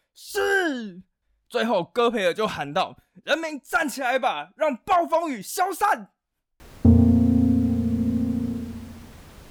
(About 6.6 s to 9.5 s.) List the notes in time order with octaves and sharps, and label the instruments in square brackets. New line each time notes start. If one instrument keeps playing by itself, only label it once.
[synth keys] F2 A#2 A3 A#3 C4